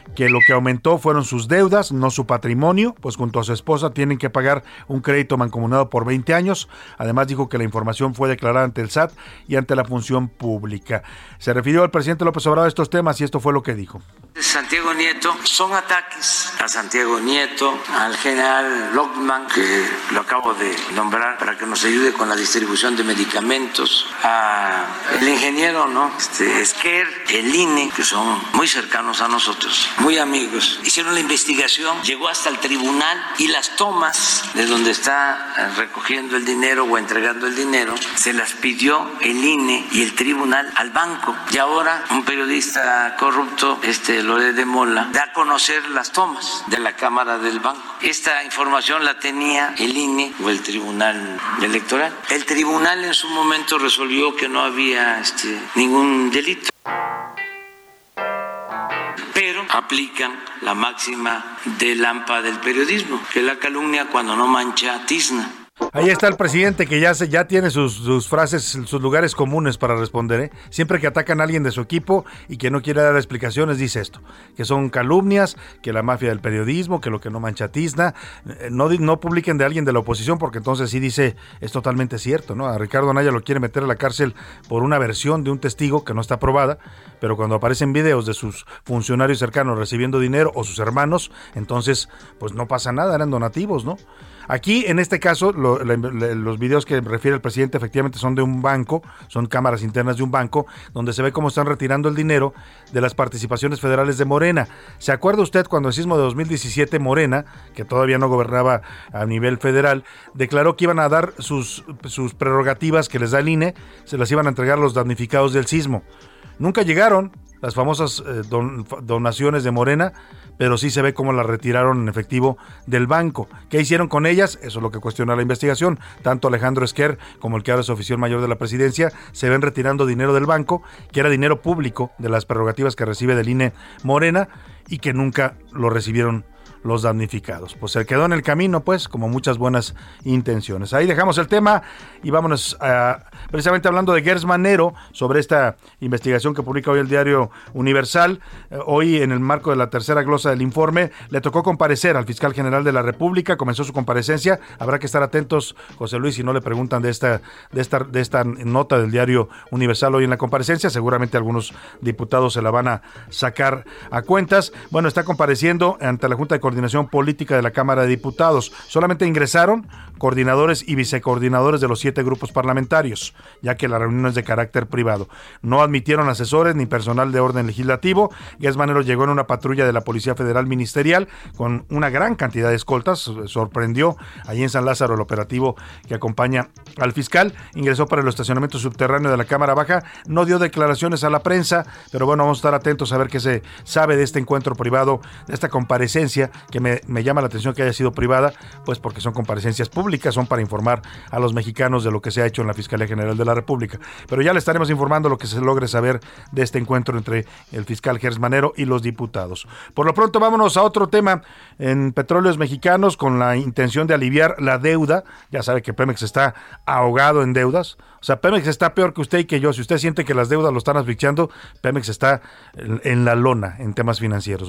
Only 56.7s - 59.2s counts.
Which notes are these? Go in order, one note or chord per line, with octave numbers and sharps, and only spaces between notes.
A#2 D3 F3 A#3 B3
G4
D#2 G3 C5
A2 E3
C3 F3 B3 D#4 A4 A#4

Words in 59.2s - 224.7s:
pero aplican la máxima del AMPA del periodismo, que la calumnia cuando no mancha tizna. Ahí está el presidente que ya se, ya tiene sus, frases, sus lugares comunes para responder. ¿eh? Siempre que atacan a alguien de su equipo y que no quiere dar explicaciones, dice esto: que son calumnias, que la mafia del periodismo, que lo que no mancha tizna. Eh, No, no publiquen de alguien de la oposición, porque entonces sí dice es totalmente cierto. ¿no? A Ricardo Anaya lo quiere meter a la cárcel por una versión de un testigo que no está aprobada, pero cuando aparecen videos de sus funcionarios cercanos recibiendo dinero o sus hermanos, entonces pues no pasa nada, eran donativos, ¿no? Aquí, en este caso, los videos que refiere el presidente efectivamente son de un banco, son cámaras internas de un banco, donde se ve cómo están retirando el dinero de las participaciones federales de Morena. ¿Se acuerda usted cuando el sismo de 2017 Morena, que todavía no gobernaba a nivel federal, declaró que iban a dar sus, sus prerrogativas que les da el INE, se las iban a entregar a los damnificados del sismo? Nunca llegaron las famosas eh, don- donaciones de Morena, pero sí se ve cómo las retiraron en efectivo del banco. ¿Qué hicieron con ellas? Eso es lo que cuestiona la investigación. Tanto Alejandro Esquer como el que ahora es oficial mayor de la presidencia se ven retirando dinero del banco, que era dinero público de las prerrogativas que recibe del INE Morena y que nunca lo recibieron los damnificados. Pues se quedó en el camino, pues, como muchas buenas intenciones. Ahí dejamos el tema y vámonos a, precisamente hablando de Gers Manero, sobre esta investigación que publica hoy el diario Universal. Eh, hoy, en el marco de la tercera glosa del informe, le tocó comparecer al fiscal general de la República, comenzó su comparecencia. Habrá que estar atentos, José Luis, si no le preguntan de esta, de esta, de esta nota del diario Universal hoy en la comparecencia. Seguramente algunos diputados se la van a sacar a cuentas. Bueno, está compareciendo ante la Junta de Coordinación Política de la Cámara de Diputados. Solamente ingresaron coordinadores y vicecoordinadores de los siete grupos parlamentarios, ya que la reunión es de carácter privado. No admitieron asesores ni personal de orden legislativo. Manero llegó en una patrulla de la Policía Federal Ministerial con una gran cantidad de escoltas. Sorprendió ahí en San Lázaro el operativo que acompaña al fiscal. Ingresó para el estacionamiento subterráneo de la Cámara Baja. No dio declaraciones a la prensa, pero bueno, vamos a estar atentos a ver qué se sabe de este encuentro privado, de esta comparecencia, que me, me llama la atención que haya sido privada, pues porque son comparecencias públicas, son para informar a los mexicanos de lo que se ha hecho en la Fiscalía General de la República. Pero ya le estaremos informando lo que se logre saber de este encuentro entre el fiscal Gers Manero y los diputados. Por lo pronto, vámonos a otro tema en petróleos mexicanos con la intención de aliviar la deuda. Ya sabe que Pemex está ahogado en deudas. O sea, Pemex está peor que usted y que yo. Si usted siente que las deudas lo están asfixiando, Pemex está en, la lona en temas financieros.